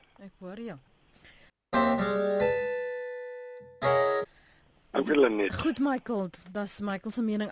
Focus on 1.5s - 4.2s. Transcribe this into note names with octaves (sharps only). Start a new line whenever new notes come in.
D#2 C4 G4 C5 E5 G5
G3 G#3
B4 A5
E4 G#4 A#4 C#5 D#5 F#5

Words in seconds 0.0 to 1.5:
Ek hoor jou.